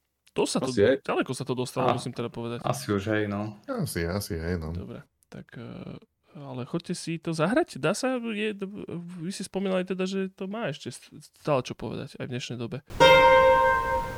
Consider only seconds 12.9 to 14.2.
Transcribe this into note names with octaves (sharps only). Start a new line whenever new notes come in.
A#4 C5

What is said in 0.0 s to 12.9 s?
To sa to, je. ďaleko sa to dostalo, a, musím teda povedať. Asi už hej, no. Asi, asi hej, no. Dobre, tak e, ale chodte si to zahrať. Dá sa, je, vy si spomínali teda, že to má ešte stále čo povedať aj v dnešnej dobe.